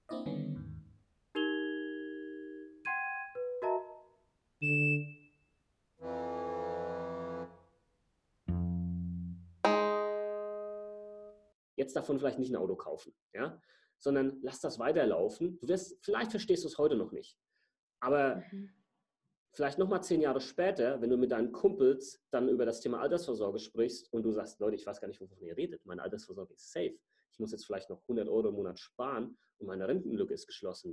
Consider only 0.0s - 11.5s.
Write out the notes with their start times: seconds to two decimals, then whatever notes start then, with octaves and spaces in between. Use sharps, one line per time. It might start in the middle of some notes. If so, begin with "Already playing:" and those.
0.09 A#3 C4 D4 E4 D5 D#5
0.26 D3 D#3 G3 B3 C#4
0.55 D#2 G#2
1.35 D#4 G4 A#4 G#6 F7 G7
2.85 F#5 G5 C6 G#6 D#7
3.35 B4
3.62 F#4 A#4 D#5 E5 A5 A#5
4.62 D3 E7
6.00 F2 E3
8.48 F2
9.65 G#3 D#4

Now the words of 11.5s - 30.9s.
Jetzt davon vielleicht nicht ein Auto kaufen, ja, sondern lass das weiterlaufen. Du wirst, vielleicht verstehst du es heute noch nicht, aber mhm. vielleicht nochmal zehn Jahre später, wenn du mit deinen Kumpels dann über das Thema Altersvorsorge sprichst und du sagst, Leute, ich weiß gar nicht, wovon ihr redet, meine Altersvorsorge ist safe. Ich muss jetzt vielleicht noch 100 Euro im Monat sparen und meine Rentenlücke ist geschlossen.